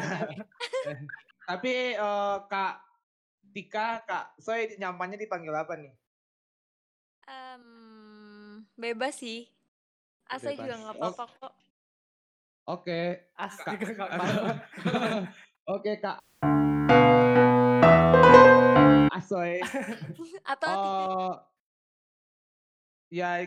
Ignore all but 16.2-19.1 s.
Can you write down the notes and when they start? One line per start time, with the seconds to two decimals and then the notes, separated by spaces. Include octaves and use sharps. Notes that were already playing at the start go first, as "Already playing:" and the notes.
16.43 D2
16.89 B2 F5
17.35 B2
17.82 E2 E5
18.14 C5
18.23 B4
18.29 B2 C5
18.45 C5
18.76 D2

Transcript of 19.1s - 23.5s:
Asoy. Atau Oh, ya